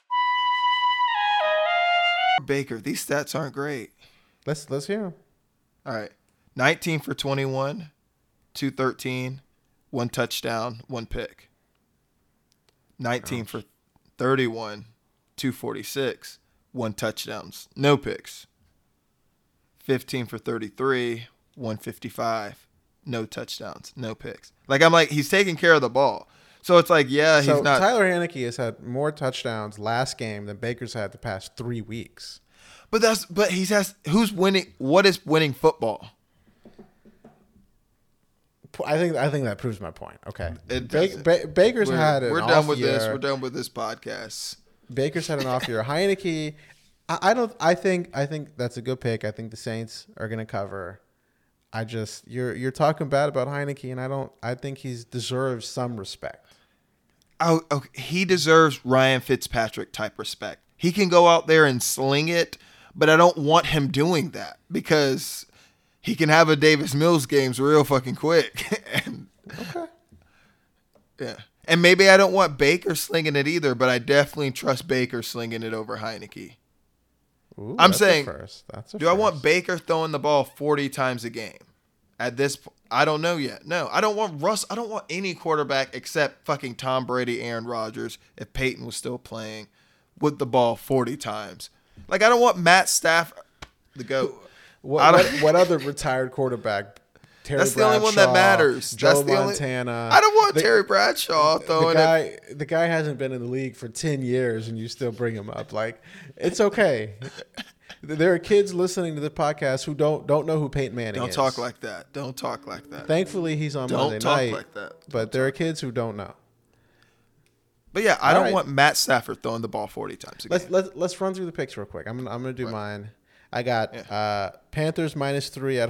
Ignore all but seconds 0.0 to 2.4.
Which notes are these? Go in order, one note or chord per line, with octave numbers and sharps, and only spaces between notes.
B5
A#5
G#5
D#5
F5
F#5